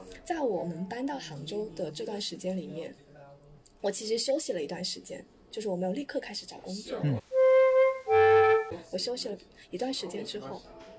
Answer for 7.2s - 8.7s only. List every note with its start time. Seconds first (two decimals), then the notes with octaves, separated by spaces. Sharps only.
7.33 C5
8.08 A4 G5